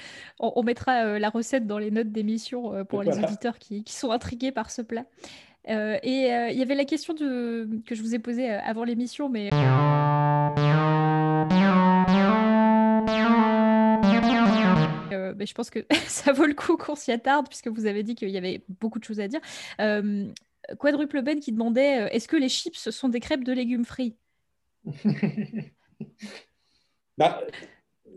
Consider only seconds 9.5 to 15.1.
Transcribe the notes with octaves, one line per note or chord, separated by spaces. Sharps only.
D3
C3
D3
D3
D#3
F#3
G3
F#3
F#3
G3
A3
A3
A#3
A3
G3
A#3
A#3
C4
A#3
G3
A3
F#3
D#3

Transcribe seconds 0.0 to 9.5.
on, mettra euh, la recette dans les notes d'émission euh, pour les auditeurs qui, sont intrigués par ce plat. Euh, et il y avait la question que je vous ai posée avant l'émission, mais,